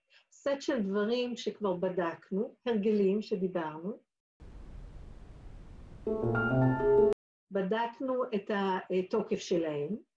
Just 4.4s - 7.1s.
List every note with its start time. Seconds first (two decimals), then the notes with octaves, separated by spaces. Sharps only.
6.07 A3
6.22 A#2
6.35 F6
6.50 C3
6.62 A5
6.80 G#4
6.98 A3